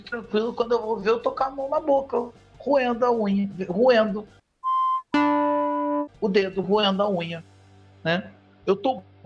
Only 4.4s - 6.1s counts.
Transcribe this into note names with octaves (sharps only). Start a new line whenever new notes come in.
C6
D4 B5